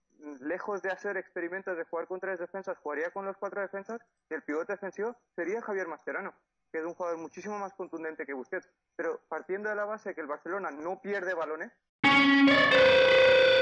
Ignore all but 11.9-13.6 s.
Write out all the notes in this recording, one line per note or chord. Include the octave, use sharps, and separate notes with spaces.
C#4
C#5 D5
B4 C5